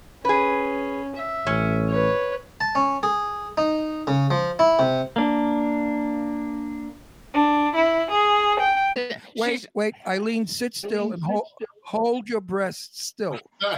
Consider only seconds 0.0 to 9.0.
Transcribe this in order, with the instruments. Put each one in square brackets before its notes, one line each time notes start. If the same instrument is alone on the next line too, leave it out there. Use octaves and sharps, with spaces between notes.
[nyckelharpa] C#4 [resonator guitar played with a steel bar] G#4 B4
[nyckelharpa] E5
[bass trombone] A1 [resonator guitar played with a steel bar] C#4
[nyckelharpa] B4 C#5
[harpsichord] A5
C#4
G#4
D#4
C#3
F3
E4
C3
[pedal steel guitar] A#3 D4
[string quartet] D4
E4
G#4
G5